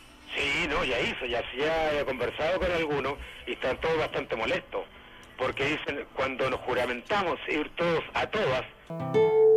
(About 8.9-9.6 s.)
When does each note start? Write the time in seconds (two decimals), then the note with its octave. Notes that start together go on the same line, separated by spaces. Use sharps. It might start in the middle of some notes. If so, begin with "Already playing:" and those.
Already playing: E3
9.00 C3
9.14 A4
9.22 D2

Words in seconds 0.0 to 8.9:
Sí, no, ya hizo, ya ya he conversado con algunos y están todos bastante molestos. Porque dicen, cuando nos juramentamos ir todos a todas,